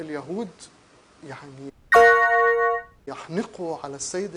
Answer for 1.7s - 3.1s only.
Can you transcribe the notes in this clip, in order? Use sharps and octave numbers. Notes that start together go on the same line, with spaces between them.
A#4 F5 C#6 F#6 A#6